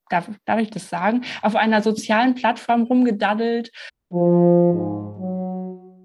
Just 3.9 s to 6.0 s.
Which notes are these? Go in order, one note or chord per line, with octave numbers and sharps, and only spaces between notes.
F3
G#2
F#3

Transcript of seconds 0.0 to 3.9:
darf, darf ich das sagen, auf einer sozialen Plattform rumgedaddelt